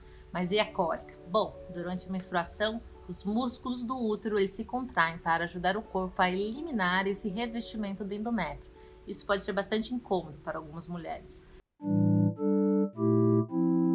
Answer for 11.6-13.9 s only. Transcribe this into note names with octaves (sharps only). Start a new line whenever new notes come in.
A2 E3 G3 D4
G3 D4 A4
A#2 A3 E4 G4
F3 C4 E4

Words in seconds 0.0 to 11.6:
Mas e a cólica? Bom, durante a menstruação, os músculos do útero eles se contraem para ajudar o corpo a eliminar esse revestimento do endométrio. Isso pode ser bastante incômodo para algumas mulheres.